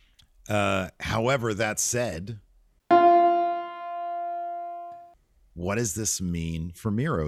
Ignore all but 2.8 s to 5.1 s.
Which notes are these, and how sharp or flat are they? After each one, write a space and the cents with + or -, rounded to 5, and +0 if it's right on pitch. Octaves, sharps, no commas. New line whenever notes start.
F4 -15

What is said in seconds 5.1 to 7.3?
what does this mean for Miro?